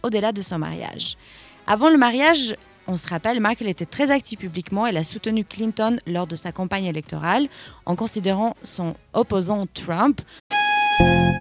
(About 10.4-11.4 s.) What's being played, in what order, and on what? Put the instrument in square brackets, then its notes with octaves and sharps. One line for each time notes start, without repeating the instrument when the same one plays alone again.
[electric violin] G#5
[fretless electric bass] F1 F3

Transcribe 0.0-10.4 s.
au-delà de son mariage. Avant le mariage, on se rappelle, Markle était très active publiquement. Elle a soutenu Clinton lors de sa campagne électorale en considérant son opposant Trump